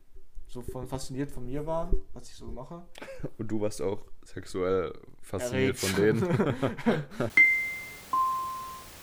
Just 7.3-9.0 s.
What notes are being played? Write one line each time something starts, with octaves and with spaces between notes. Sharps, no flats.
C7
C6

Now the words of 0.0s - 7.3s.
so von fasziniert von mir waren, was ich so mache. Und du warst auch sexuell fasziniert Erregt. von denen.